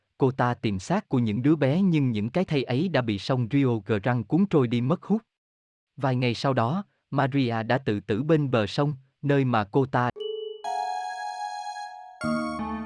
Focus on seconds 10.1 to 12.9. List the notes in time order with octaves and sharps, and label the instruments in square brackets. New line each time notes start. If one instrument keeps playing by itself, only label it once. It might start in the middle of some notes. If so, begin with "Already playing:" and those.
[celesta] G#4 A4 F#7
[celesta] F5 F#5 A#5 [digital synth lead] G#5
[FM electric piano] D#2 F5 [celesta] D#5 D#6 [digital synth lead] C#6
[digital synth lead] A3 [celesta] G#5